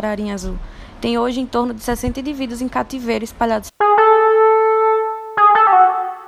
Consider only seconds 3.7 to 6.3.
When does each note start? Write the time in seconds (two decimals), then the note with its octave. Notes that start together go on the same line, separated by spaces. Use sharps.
3.80 G#4
3.98 A4
5.37 G#4
5.55 A4
5.67 G4
5.72 F#4